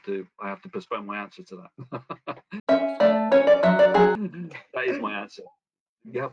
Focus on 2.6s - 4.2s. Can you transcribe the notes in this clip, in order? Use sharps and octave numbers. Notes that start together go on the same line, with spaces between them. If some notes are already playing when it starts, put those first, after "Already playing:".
C#4 E5
A3 D5
C#4 C#5
D5
F#3 E5
D5
F#3 G#4